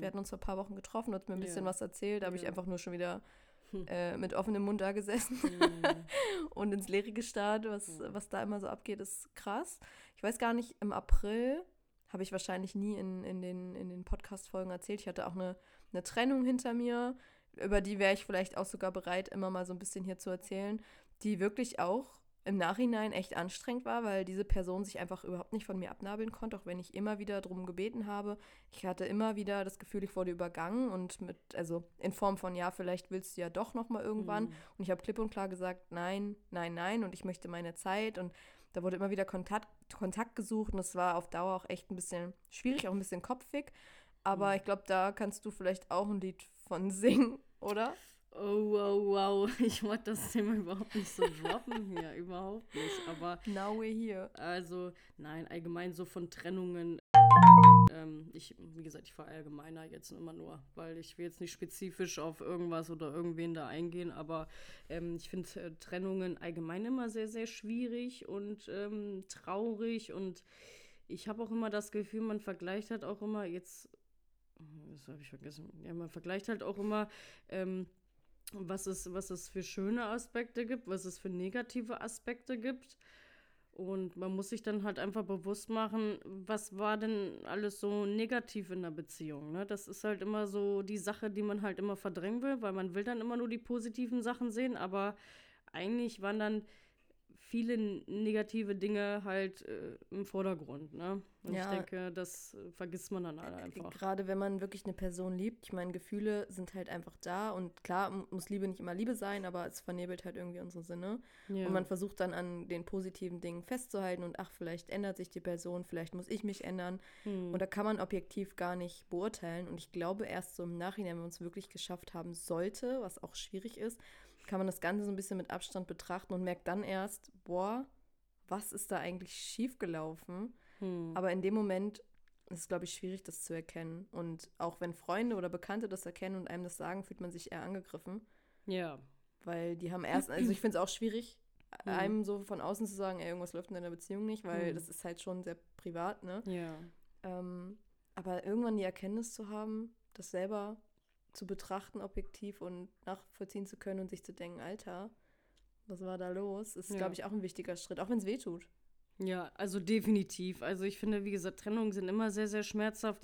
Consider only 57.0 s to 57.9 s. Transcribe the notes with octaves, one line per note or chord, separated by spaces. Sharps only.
A#2 G5
C6
F3
A#5
B5
A#2
B5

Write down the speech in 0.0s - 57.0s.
wir hatten uns vor ein paar Wochen getroffen, du hast mir ein bisschen Ja. was erzählt, da habe ich Ja. einfach nur schon wieder äh, mit offenem Mund da gesessen Mhm. und ins Leere gestarrt. Was, Ja. was da immer so abgeht, ist krass. Ich weiß gar nicht, im April habe ich wahrscheinlich nie in, in den, in den Podcast-Folgen erzählt. Ich hatte auch eine, eine Trennung hinter mir, über die wäre ich vielleicht auch sogar bereit, immer mal so ein bisschen hier zu erzählen, die wirklich auch im Nachhinein echt anstrengend war, weil diese Person sich einfach überhaupt nicht von mir abnabeln konnte, auch wenn ich immer wieder darum gebeten habe. Ich hatte immer wieder das Gefühl, ich wurde übergangen und mit, also in Form von, ja, vielleicht willst du ja doch noch mal irgendwann. Mhm. Und ich habe klipp und klar gesagt, nein, nein, nein und ich möchte meine Zeit und da wurde immer wieder Kontakt, Kontakt gesucht und es war auf Dauer auch echt ein bisschen schwierig, auch ein bisschen kopfig. Aber Mhm. ich glaube, da kannst du vielleicht auch ein Lied von singen, oder? Oh, wow, wow. Ich wollte das Thema überhaupt nicht so droppen hier. Überhaupt nicht. Aber Now we're here. also, nein, allgemein so von Trennungen.